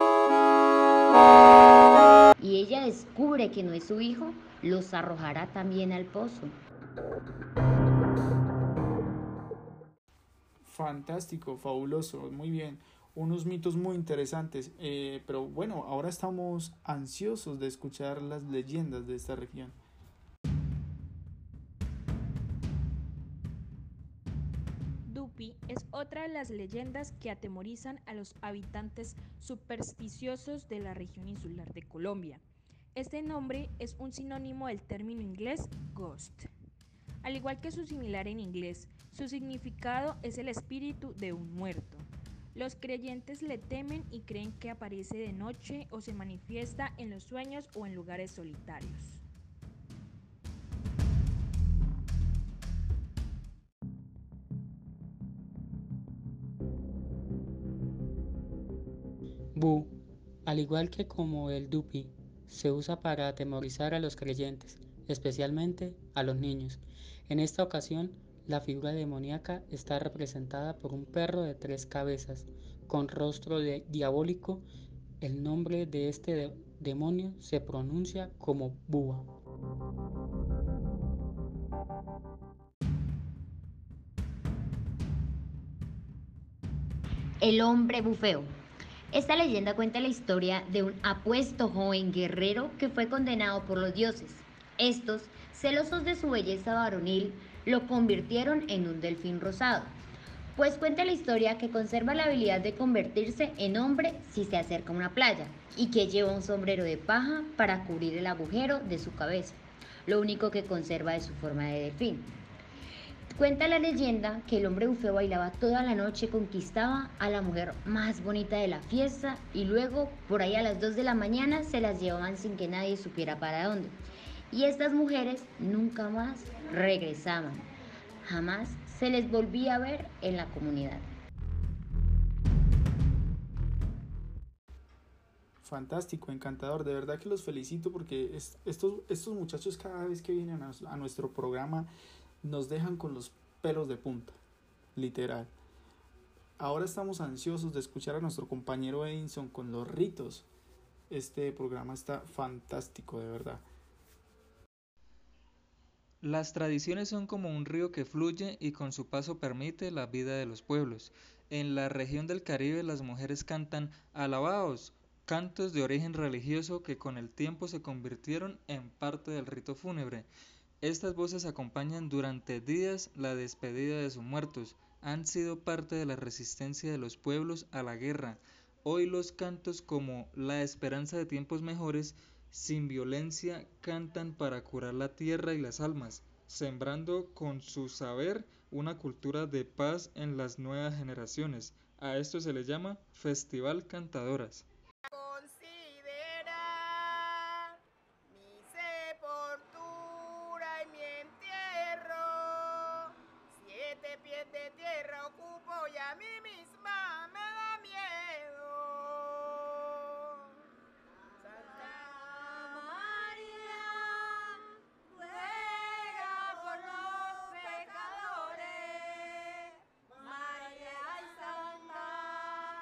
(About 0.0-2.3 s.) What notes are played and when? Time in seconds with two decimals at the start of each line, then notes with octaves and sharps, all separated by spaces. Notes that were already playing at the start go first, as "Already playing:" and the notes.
Already playing: E4 G#4 C#5
0.28 C#4 E4 G#4
1.12 B3 D#4 G#4 C#5
1.95 C#4 G#4 D#5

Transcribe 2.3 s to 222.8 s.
y ella descubre que no es su hijo, los arrojará también al pozo. Fantástico, fabuloso, muy bien. Unos mitos muy interesantes. Eh, pero bueno, ahora estamos ansiosos de escuchar las leyendas de esta región. Otra de las leyendas que atemorizan a los habitantes supersticiosos de la región insular de Colombia. Este nombre es un sinónimo del término inglés ghost. Al igual que su similar en inglés, su significado es el espíritu de un muerto. Los creyentes le temen y creen que aparece de noche o se manifiesta en los sueños o en lugares solitarios. Bu, al igual que como el dupi, se usa para atemorizar a los creyentes, especialmente a los niños. En esta ocasión, la figura demoníaca está representada por un perro de tres cabezas, con rostro diabólico. El nombre de este demonio se pronuncia como Búa. El hombre bufeo. Esta leyenda cuenta la historia de un apuesto joven guerrero que fue condenado por los dioses. Estos, celosos de su belleza varonil, lo convirtieron en un delfín rosado. Pues cuenta la historia que conserva la habilidad de convertirse en hombre si se acerca a una playa y que lleva un sombrero de paja para cubrir el agujero de su cabeza, lo único que conserva de su forma de delfín. Cuenta la leyenda que el hombre bufeo bailaba toda la noche, conquistaba a la mujer más bonita de la fiesta y luego por ahí a las 2 de la mañana se las llevaban sin que nadie supiera para dónde y estas mujeres nunca más regresaban. Jamás se les volvía a ver en la comunidad. Fantástico, encantador. De verdad que los felicito porque estos, estos muchachos cada vez que vienen a, a nuestro programa nos dejan con los pelos de punta, literal. Ahora estamos ansiosos de escuchar a nuestro compañero Edinson con los ritos. Este programa está fantástico, de verdad. Las tradiciones son como un río que fluye y con su paso permite la vida de los pueblos. En la región del Caribe las mujeres cantan alabaos, cantos de origen religioso que con el tiempo se convirtieron en parte del rito fúnebre. Estas voces acompañan durante días la despedida de sus muertos, han sido parte de la resistencia de los pueblos a la guerra. Hoy los cantos como La esperanza de tiempos mejores sin violencia cantan para curar la tierra y las almas, sembrando con su saber una cultura de paz en las nuevas generaciones. A esto se le llama Festival Cantadoras.